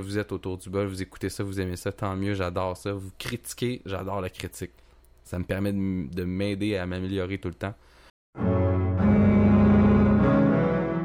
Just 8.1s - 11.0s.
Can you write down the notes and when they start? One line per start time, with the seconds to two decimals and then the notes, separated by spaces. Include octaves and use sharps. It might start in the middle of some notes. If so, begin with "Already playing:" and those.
8.35 F#2 A2 F#3
8.98 G1 C#2 C3 F#3 G#3
10.16 B1 C3 D#3 G#3 C#4
10.49 E3 F#3